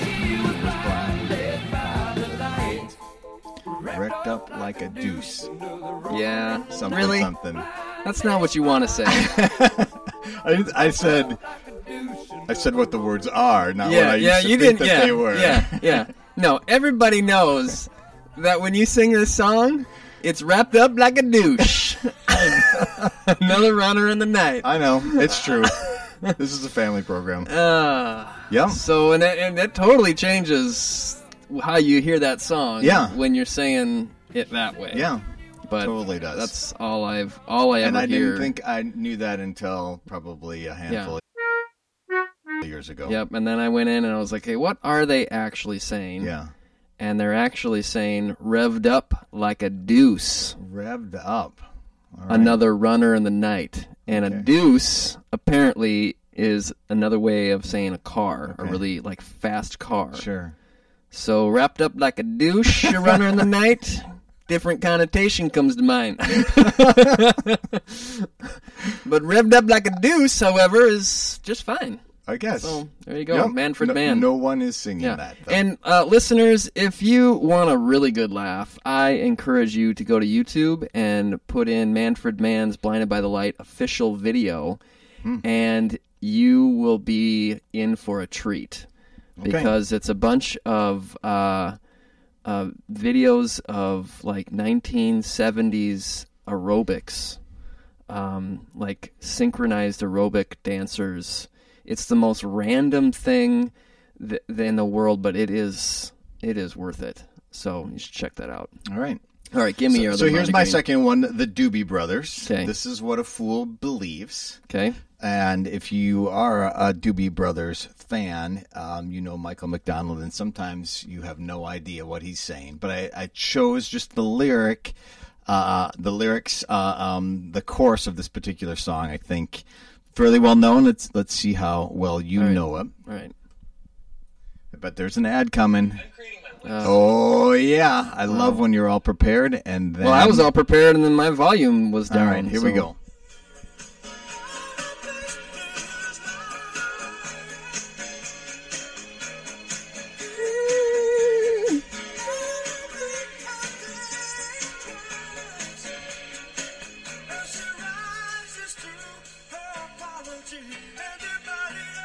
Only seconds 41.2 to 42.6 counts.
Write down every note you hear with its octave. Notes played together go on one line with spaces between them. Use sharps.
A#4
F#4
D#4